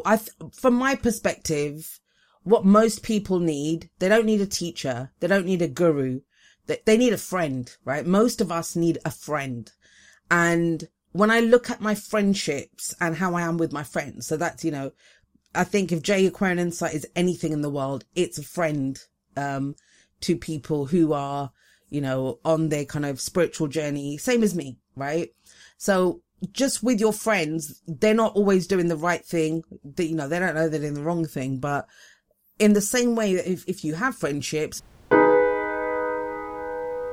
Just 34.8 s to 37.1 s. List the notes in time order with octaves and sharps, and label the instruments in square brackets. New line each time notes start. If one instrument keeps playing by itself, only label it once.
[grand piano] D#4 G#4 B4